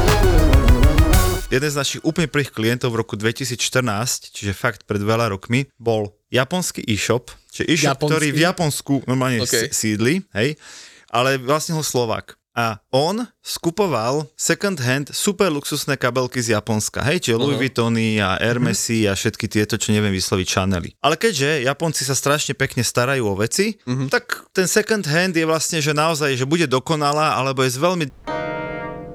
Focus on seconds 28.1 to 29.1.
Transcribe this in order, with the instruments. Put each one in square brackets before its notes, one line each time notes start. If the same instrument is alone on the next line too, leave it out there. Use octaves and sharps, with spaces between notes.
[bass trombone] F1 [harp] D3 F4 B4 [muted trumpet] A#3 [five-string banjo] D#4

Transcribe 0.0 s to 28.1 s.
Jeden z našich úplne prvých klientov v roku 2014, čiže fakt pred veľa rokmi, bol japonský e-shop, čiže e-shop, Japonský? ktorý v Japonsku normálne Okay. sídli, hej, ale vlastne ho Slovák. A on skupoval second hand super luxusné kabelky z Japonska. Hej, čiže Louis Vuittony a Hermesy a všetky tieto, čo neviem vysloviť, Chanely. Ale keďže Japonci sa strašne pekne starajú o veci, tak ten second hand je vlastne, že naozaj, že bude dokonalá, alebo je s veľmi